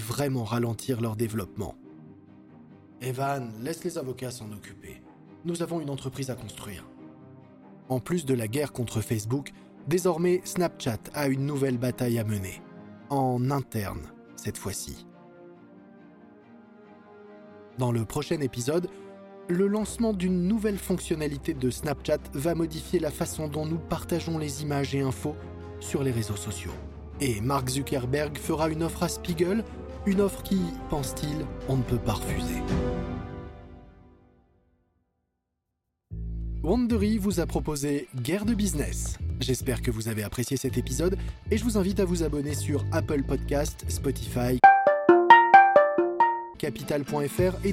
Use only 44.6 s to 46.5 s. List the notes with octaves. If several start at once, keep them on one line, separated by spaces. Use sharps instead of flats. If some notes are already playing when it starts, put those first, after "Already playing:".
G5
D5
F4
A#5
G5
D5
F4
A#5